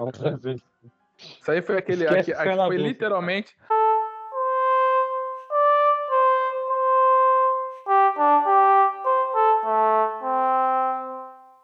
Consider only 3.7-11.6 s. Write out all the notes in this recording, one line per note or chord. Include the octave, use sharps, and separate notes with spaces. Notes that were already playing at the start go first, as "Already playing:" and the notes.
Already playing: A4
C5
D5
C5
C5
G4
D4
G4
C5
A4
A3
C4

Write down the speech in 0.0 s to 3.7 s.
Vamos trazer. Isso aí foi aquele. Aque- Shia foi literalmente